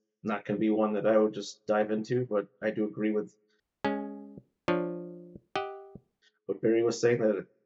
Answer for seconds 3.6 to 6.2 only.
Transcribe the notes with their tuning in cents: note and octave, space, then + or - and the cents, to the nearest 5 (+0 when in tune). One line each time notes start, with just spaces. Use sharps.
G#3 -10 C#4 +0 G#4 +35
F3 +0 D4 +0 C#5 +0
G4 +0 D#5 +15 F#5 +0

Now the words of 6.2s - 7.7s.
what Barry was saying that